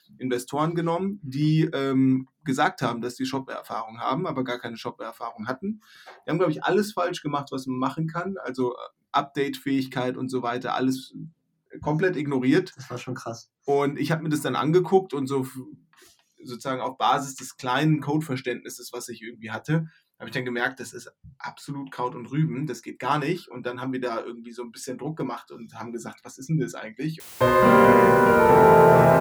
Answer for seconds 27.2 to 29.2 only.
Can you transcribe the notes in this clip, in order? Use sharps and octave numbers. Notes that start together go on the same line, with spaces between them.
B2 C5
G3 A#3
B2 B4
G3 A#3
F2 A#4
A4
C3 E3 A3 C4 A#4
F2
C3 E3 A3 C4